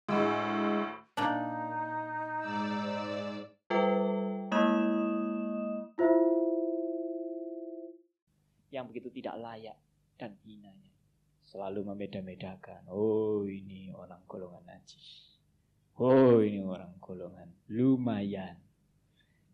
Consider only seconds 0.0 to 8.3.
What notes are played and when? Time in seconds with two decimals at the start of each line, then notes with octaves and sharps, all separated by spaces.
0.09 D2 A2 G#3 E6
1.17 A#2 D4 D#4
2.40 G#2 D5 E6
3.70 G3 F4 A4 B4 E5 G5
4.52 G#3 A#3 E4 D#5 D#6 E7
5.98 E4 F4 C5 E5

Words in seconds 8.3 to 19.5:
yang begitu tidak layak dan hinanya. Selalu membeda-bedakan. Oh ini orang golongan najis. Oh ini orang golongan lumayan.